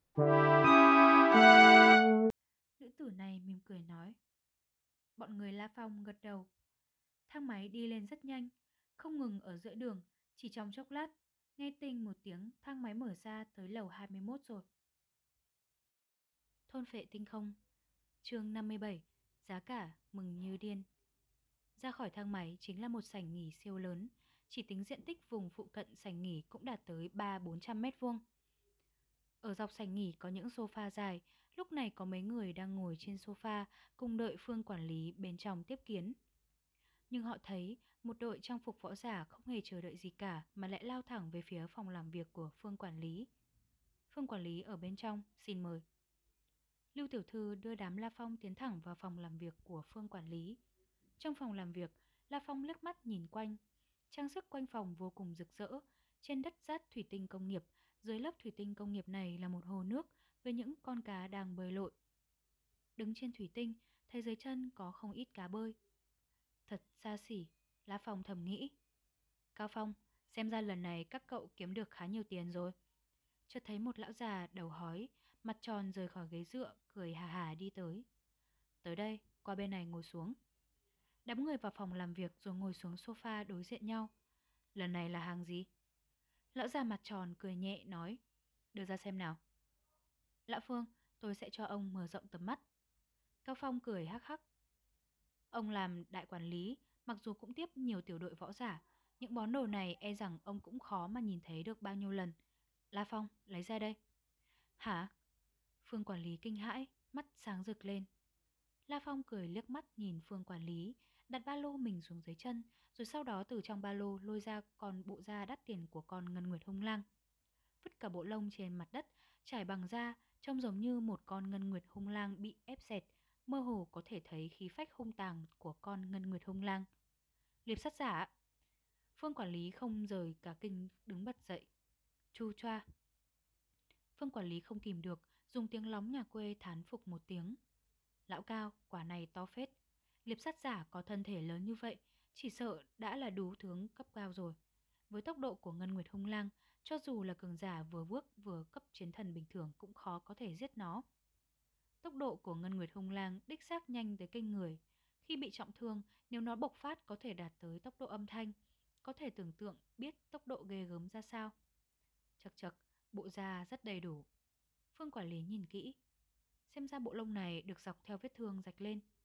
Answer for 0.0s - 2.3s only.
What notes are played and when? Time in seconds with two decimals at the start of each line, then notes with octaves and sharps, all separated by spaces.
0.17 D3 E4 G4
0.64 C#4 D#6
1.34 A3 F#5 F#6